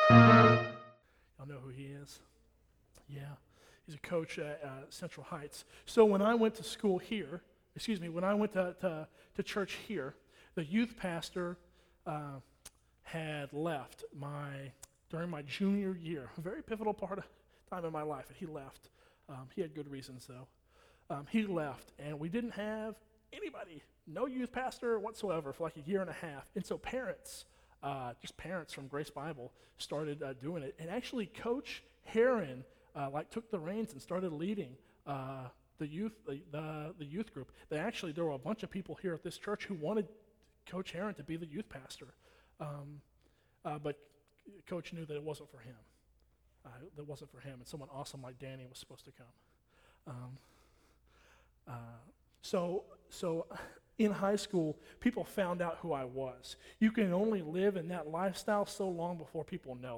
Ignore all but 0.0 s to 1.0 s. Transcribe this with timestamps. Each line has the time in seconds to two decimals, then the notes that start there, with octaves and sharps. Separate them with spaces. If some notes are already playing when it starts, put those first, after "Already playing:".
Already playing: D#5
0.10 A#2
0.27 A3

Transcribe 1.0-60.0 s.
Y'all know who he is? Yeah. He's a coach at uh, Central Heights. So when I went to school here, excuse me, when I went to, to, to church here, the youth pastor uh, had left my during my junior year, a very pivotal part of time in my life, and he left. Um, he had good reasons though. Um, he left, and we didn't have anybody, no youth pastor whatsoever, for like a year and a half. And so parents uh, just parents from Grace Bible started uh, doing it. And actually, Coach Heron uh, like took the reins and started leading uh, the youth, the, the, the youth group. They actually, there were a bunch of people here at this church who wanted Coach Heron to be the youth pastor. Um, uh, but Coach knew that it wasn't for him. Uh, that wasn't for him. And someone awesome like Danny was supposed to come. Um, uh, so, so in high school, people found out who I was. You can only live in that lifestyle so long before people know.